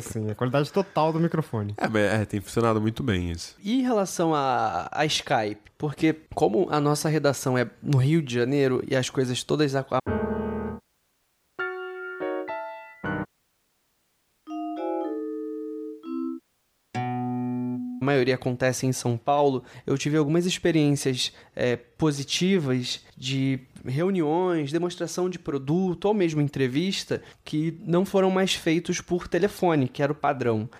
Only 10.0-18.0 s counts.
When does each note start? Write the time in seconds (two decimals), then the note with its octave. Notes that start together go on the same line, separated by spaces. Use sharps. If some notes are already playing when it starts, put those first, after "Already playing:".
10.07 D#1 G#3 A3
11.59 F#4 F6 A6 C#7
12.20 D#4 F#4 A#4 C#5
12.48 E5 A5 B6
13.03 B1 G2 D#3 F#6
14.47 D#4 F5
14.76 E4 F#4 C5 D5 E5 G#5
15.01 D#4 A4
16.03 C4 E4
16.95 B2